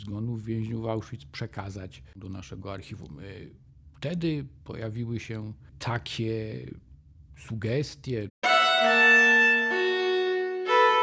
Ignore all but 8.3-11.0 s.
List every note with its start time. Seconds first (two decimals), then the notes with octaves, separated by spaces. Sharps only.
8.43 E5 F#5
8.82 A#3 A5
9.70 F#4
10.66 A4 B4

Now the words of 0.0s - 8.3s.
zgonów więźniów Auschwitz przekazać do naszego archiwum. Wtedy pojawiły się takie sugestie,